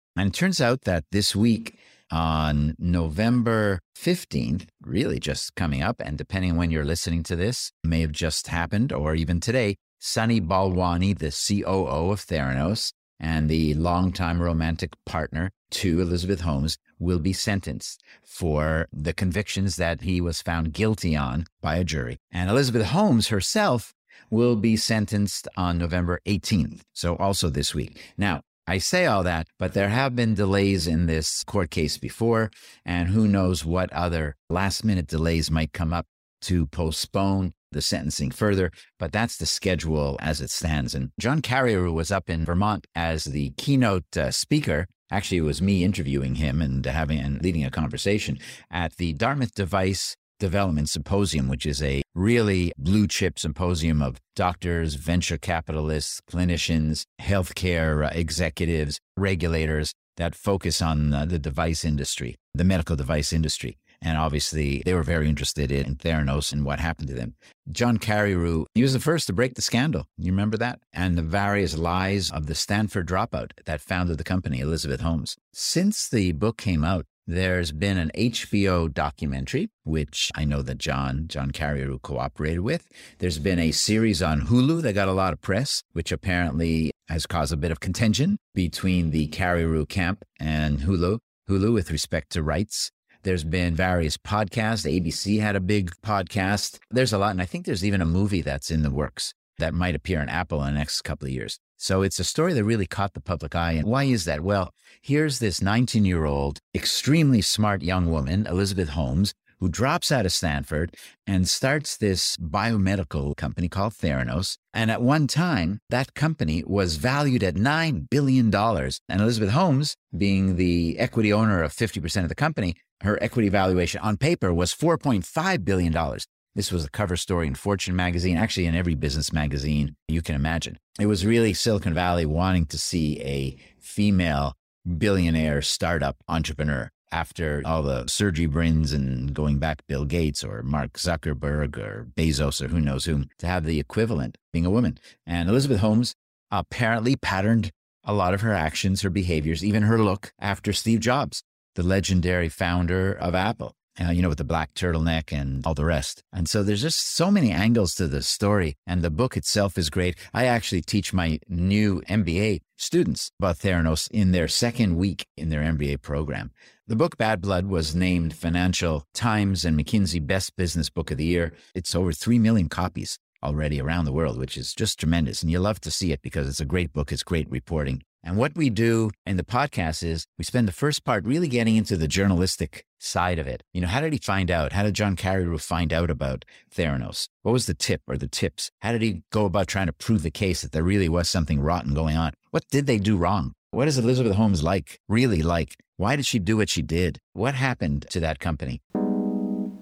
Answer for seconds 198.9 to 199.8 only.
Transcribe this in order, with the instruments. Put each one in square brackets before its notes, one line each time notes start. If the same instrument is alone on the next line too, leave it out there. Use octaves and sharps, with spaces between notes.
[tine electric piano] G3 G#3 B3 D#4